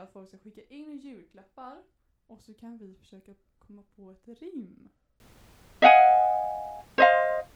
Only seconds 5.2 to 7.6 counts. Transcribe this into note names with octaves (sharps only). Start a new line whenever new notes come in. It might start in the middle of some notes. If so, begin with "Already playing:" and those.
D#5 F5 F#5 G#5
C5 D#5 F5